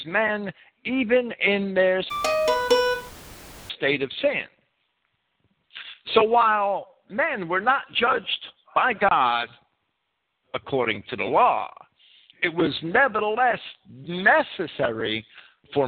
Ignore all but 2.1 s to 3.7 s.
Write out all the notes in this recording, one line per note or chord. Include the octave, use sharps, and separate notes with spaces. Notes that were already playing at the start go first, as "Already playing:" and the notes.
Already playing: D6
D#5
B4
B4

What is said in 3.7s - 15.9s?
state of sin. So while men were not judged by God according to the law. It was nevertheless necessary for